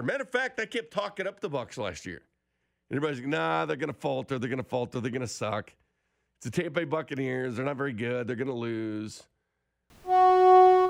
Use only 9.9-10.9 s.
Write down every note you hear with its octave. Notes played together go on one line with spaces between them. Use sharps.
F#4